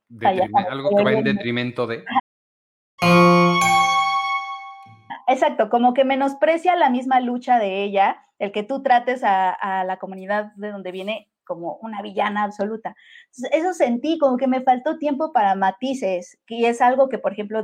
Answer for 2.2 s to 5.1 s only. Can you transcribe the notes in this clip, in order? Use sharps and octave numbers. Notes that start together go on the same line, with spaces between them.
F3 C#6
G5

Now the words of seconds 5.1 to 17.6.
Exacto, como que menosprecia la misma lucha de ella, el que tú trates a, a la comunidad de donde viene como una villana absoluta. eso sentí como que me faltó tiempo para matices, que es algo que, por ejemplo,